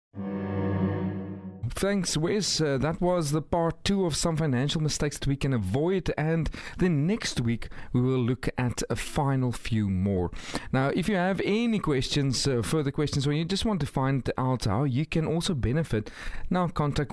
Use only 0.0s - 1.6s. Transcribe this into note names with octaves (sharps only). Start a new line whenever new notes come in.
G2 D#3 F#3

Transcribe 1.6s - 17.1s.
thanks, Wes. Uh, that was the part two of some financial mistakes that we can avoid. And then next week, we will look at a final few more. Now, if you have any questions, uh, further questions, or you just want to find out how you can also benefit, now contact